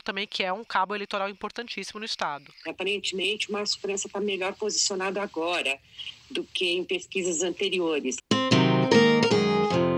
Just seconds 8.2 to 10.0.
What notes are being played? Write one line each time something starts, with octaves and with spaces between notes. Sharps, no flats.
C4
C3 D#3 F#3 C4
G#2 D#3 A#3 A#4
A#4
F#2 D#3 G#3 G#4
F2 C3 F3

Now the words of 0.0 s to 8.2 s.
também, que é um cabo eleitoral importantíssimo no Estado. Aparentemente, o Márcio França está melhor posicionado agora do que em pesquisas anteriores.